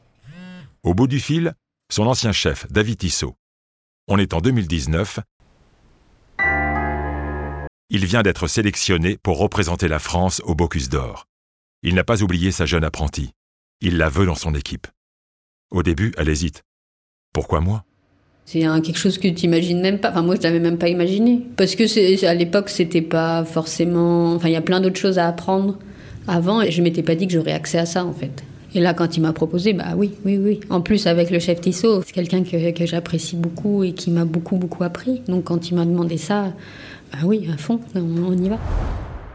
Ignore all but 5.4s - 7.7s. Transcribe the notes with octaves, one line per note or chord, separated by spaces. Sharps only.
D2 F4 G4 B6
G#4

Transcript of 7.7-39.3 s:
il vient d'être sélectionné pour représenter la France au Bocuse d'Or. Il n'a pas oublié sa jeune apprentie. Il la veut dans son équipe. Au début, elle hésite. Pourquoi moi? C'est quelque chose que tu imagines même pas. Enfin, moi, je l'avais même pas imaginé. Parce que à l'époque, c'était pas forcément. Enfin, il y a plein d'autres choses à apprendre avant et je m'étais pas dit que j'aurais accès à ça, en fait. Et là, quand il m'a proposé, bah oui, oui, oui. En plus, avec le chef Tissot, c'est quelqu'un que, j'apprécie beaucoup et qui m'a beaucoup, beaucoup appris. Donc, quand il m'a demandé ça, bah oui, à fond, on y va.